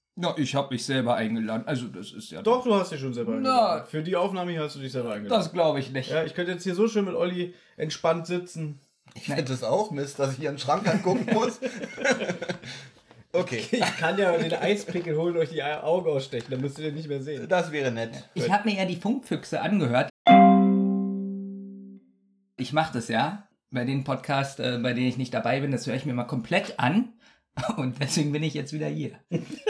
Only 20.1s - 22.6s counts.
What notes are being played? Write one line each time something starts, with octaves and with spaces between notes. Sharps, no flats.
G3 C4 F5